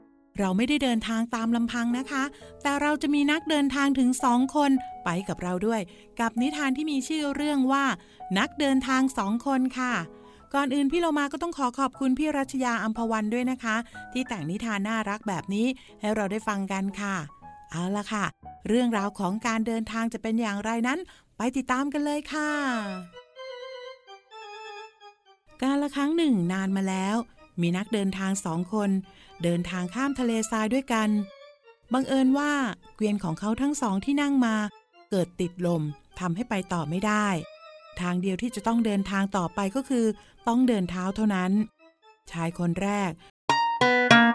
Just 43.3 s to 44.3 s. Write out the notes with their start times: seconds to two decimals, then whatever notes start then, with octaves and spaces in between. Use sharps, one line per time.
43.49 A#5
43.81 B3
44.11 A#3